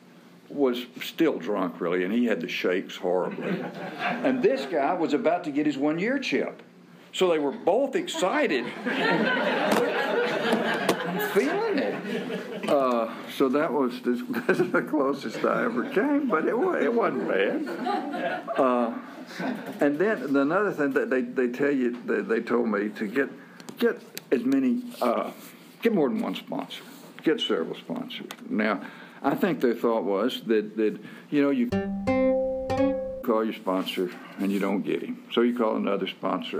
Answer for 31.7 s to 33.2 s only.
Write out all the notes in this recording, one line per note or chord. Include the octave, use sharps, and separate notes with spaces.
G3
C4
C4
C#4